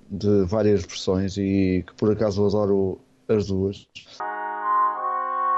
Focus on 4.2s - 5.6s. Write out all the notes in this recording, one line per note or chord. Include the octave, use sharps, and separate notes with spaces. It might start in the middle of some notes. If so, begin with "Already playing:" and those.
Already playing: G#3 D#4 F#4
A#5
C6
C4 F#4 C#6